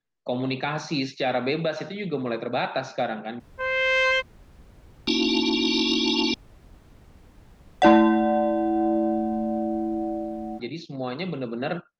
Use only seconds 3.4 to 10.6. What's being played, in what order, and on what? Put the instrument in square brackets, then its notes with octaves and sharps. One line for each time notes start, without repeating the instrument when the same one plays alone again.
[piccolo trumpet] C5
[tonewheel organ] A#3 C#4 D#4 E4 F#4 A5
[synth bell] A3 E4 D5 F#5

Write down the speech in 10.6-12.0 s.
Jadi semuanya benar-benar